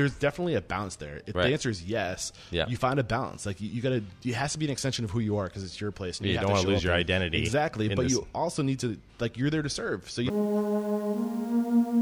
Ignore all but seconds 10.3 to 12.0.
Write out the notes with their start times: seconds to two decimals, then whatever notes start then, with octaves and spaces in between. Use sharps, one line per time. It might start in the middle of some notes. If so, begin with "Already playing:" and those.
Already playing: G#3
11.14 A#3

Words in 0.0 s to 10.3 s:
there's definitely a balance there. If Right. the answer is yes, Yeah. you find a balance. Like you, you got to, it has to be an extension of who you are because it's your place. And Yeah, you have don't wanna lose your there. identity Exactly, but this- you also need to like you're there to serve, so you